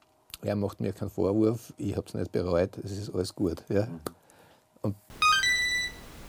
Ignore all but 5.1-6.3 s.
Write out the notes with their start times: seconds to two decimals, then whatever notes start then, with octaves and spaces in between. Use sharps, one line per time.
5.22 D#6
5.33 G6
5.43 B6